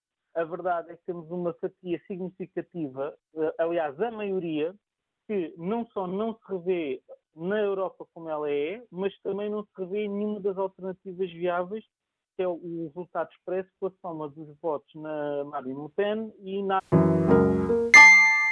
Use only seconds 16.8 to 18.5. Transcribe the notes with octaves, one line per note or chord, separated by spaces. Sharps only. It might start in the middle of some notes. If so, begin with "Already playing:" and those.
F#2 E3
C#2 F#2 A#4
A#3
A5 D6 A6 C7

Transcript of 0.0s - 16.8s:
A verdade é que temos uma fatia significativa, aliás, a maioria, que não só não se revê na Europa como ela é, mas também não se revê em nenhuma das alternativas viáveis, que é o resultado expresso pela soma dos votos na Marine Le Pen e na